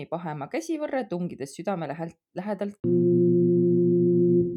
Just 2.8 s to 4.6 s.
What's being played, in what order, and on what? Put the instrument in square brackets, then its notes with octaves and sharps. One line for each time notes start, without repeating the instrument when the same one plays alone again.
[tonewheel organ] B2 F3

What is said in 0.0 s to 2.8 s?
pahema käsivõrre, tungides südame lähedalt